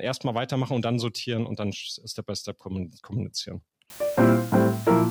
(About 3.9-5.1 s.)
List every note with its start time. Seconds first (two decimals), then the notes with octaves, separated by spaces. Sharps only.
4.00 D5
4.17 A#2 G3 C4 E4 C5
4.52 A2 G3 C4
4.87 A#2 F3 A#3 E4 A#4